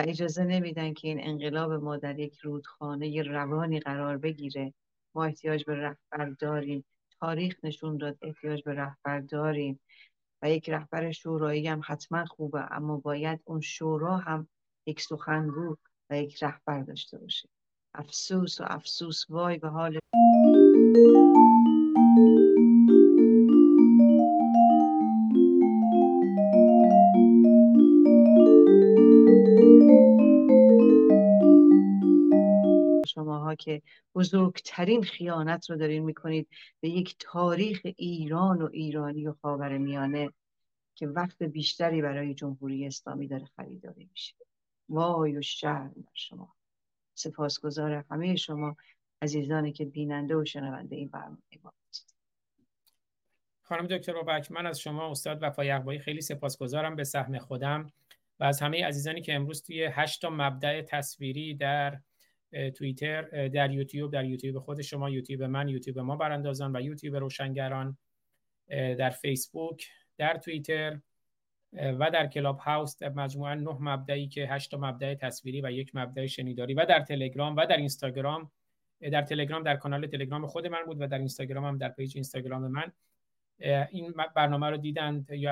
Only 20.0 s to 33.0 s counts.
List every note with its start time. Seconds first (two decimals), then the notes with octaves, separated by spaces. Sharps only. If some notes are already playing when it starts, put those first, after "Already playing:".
20.13 A#3 F5
20.33 D#5
20.44 D4 F4
20.54 G4
20.74 A#3 A4
20.95 A#4
21.05 D4 F4
21.15 G5
21.35 A#3 A5
21.66 D#4
21.96 A#3 G5
22.17 A4
22.26 D#4
22.37 G4
22.57 A#3
22.88 D4 F4 G4
23.18 A#3 A4
23.49 D4 F4
23.78 A#3
23.99 D5
24.09 D#4
24.19 F5
24.39 A#3 G5
24.54 F5
24.61 G5
24.70 D#4
24.80 G5
25.01 A3
25.31 C4 F4
25.61 A3 G5
25.82 F5
25.92 C4 F4
26.02 G5
26.22 G3 G5
26.37 D#5
26.53 A#3 F4 D#5
26.68 F5
26.80 G3 D#5
26.91 F5
27.14 A#3 F4
27.44 A#3 D#5
27.75 D4 F4
28.05 A#3 D5
28.26 D#5
28.36 D4 F4
28.46 A4
28.67 G3 G4
28.82 A4
28.97 A#3 D4 A4
29.12 A4
29.27 G3 A#4
29.45 A4
29.57 A#3 D4 A#4
29.81 D5
29.88 A3 C5
30.19 C4 D#4 D5
30.49 A3 C5
30.69 A#4
30.79 C4 D#4
30.89 A4
31.10 G3 D#5
31.41 D4 F4
31.71 G3
32.02 D4 F4
32.31 G3 D#5
32.63 D4 F4